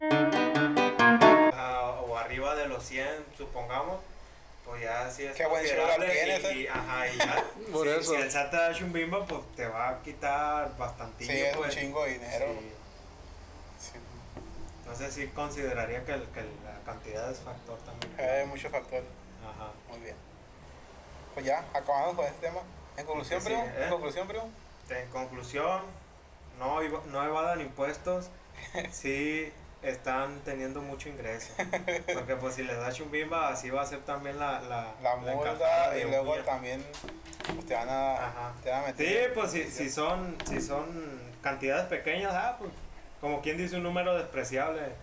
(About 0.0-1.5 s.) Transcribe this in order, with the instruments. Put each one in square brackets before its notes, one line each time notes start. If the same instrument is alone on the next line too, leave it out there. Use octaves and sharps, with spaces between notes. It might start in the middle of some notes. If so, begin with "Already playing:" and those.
Already playing: [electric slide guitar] D#4
[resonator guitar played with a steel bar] D3
G3 B3
D3
G3 B3
[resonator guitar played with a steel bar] A#2 [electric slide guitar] A#3
[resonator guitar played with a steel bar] F#3 A3 D4 F#4 [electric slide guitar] D#4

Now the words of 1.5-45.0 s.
ajá, o arriba de los 100, supongamos, pues ya sí es Qué buen tienes, y, y- ajá, y ya, Por si, eso. si el SAT te ha hecho un bimba, pues te va a quitar bastantillo, Sí, es un pues. chingo de dinero. Sí. Sí. Entonces sí consideraría que, el- que la cantidad es factor también. Hay muchos factores. Ajá. Muy bien. Pues ya, acabamos con este tema. En conclusión, Sí, primo. ¿eh? En conclusión, primo. En conclusión, no, no evadan impuestos, sí están teniendo mucho ingreso. Porque pues si les das un bimba, así va a ser también la, la, La multa de y luego también pues, te van a, Ajá. te van a Sí, meter. pues si, si son si son cantidades pequeñas, ah, pues como quien dice un número despreciable,